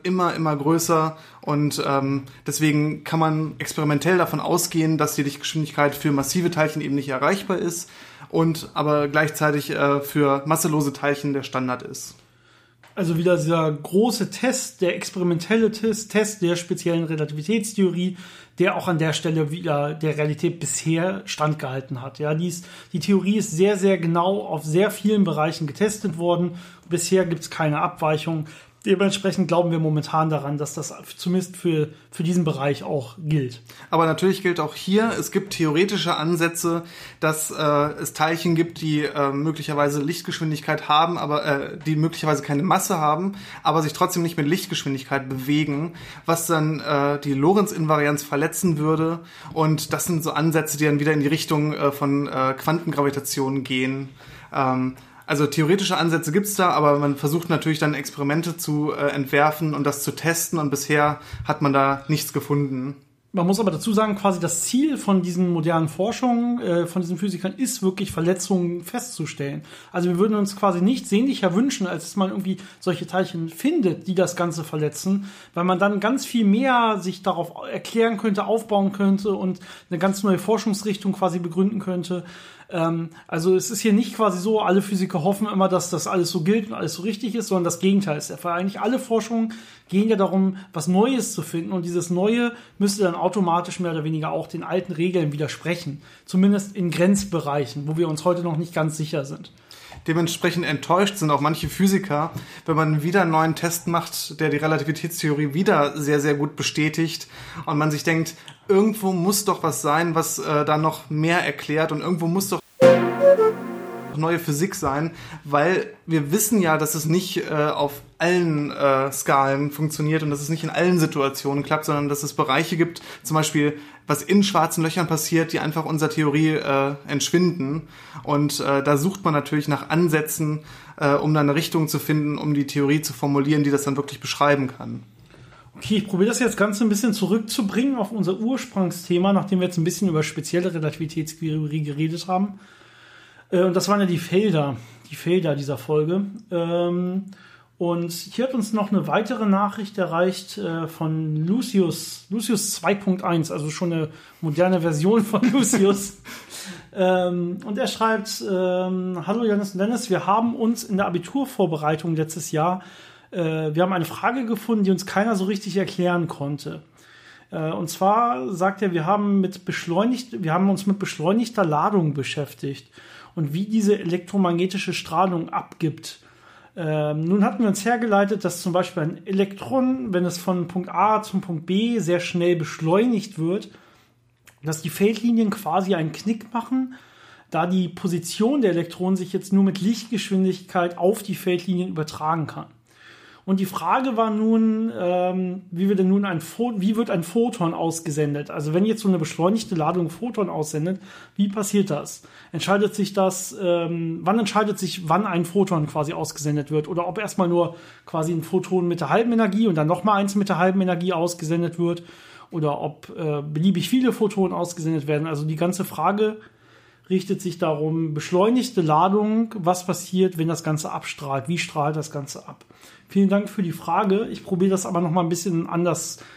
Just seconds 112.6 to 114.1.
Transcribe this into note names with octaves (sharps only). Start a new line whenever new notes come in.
C3 F#3 A#3 F4 C5
C#5
A4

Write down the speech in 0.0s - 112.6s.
immer, immer größer. Und ähm, deswegen kann man experimentell davon ausgehen, dass die Lichtgeschwindigkeit für massive Teilchen eben nicht erreichbar ist und aber gleichzeitig äh, für masselose Teilchen der Standard ist. Also wieder dieser große Test, der experimentelle Test, Test der speziellen Relativitätstheorie, der auch an der Stelle wieder der Realität bisher standgehalten hat. Ja, dies, die Theorie ist sehr, sehr genau auf sehr vielen Bereichen getestet worden. Bisher gibt es keine Abweichung. Dementsprechend glauben wir momentan daran, dass das zumindest für, für diesen Bereich auch gilt. Aber natürlich gilt auch hier, es gibt theoretische Ansätze, dass äh, es Teilchen gibt, die äh, möglicherweise Lichtgeschwindigkeit haben, aber äh, die möglicherweise keine Masse haben, aber sich trotzdem nicht mit Lichtgeschwindigkeit bewegen, was dann äh, die Lorentz-Invarianz verletzen würde. Und das sind so Ansätze, die dann wieder in die Richtung äh, von äh, Quantengravitation gehen. Ähm, also theoretische Ansätze gibt's da, aber man versucht natürlich dann Experimente zu äh, entwerfen und das zu testen und bisher hat man da nichts gefunden. Man muss aber dazu sagen, quasi das Ziel von diesen modernen Forschungen, äh, von diesen Physikern, ist wirklich Verletzungen festzustellen. Also wir würden uns quasi nicht sehnlicher wünschen, als dass man irgendwie solche Teilchen findet, die das Ganze verletzen, weil man dann ganz viel mehr sich darauf erklären könnte, aufbauen könnte und eine ganz neue Forschungsrichtung quasi begründen könnte. Ähm, also es ist hier nicht quasi so, alle Physiker hoffen immer, dass das alles so gilt und alles so richtig ist, sondern das Gegenteil ist der Fall. Eigentlich alle Forschungen gehen ja darum, was Neues zu finden und dieses Neue müsste dann automatisch mehr oder weniger auch den alten Regeln widersprechen. Zumindest in Grenzbereichen, wo wir uns heute noch nicht ganz sicher sind. Dementsprechend enttäuscht sind auch manche Physiker, wenn man wieder einen neuen Test macht, der die Relativitätstheorie wieder sehr, sehr gut bestätigt und man sich denkt, irgendwo muss doch was sein, was äh, da noch mehr erklärt und irgendwo muss doch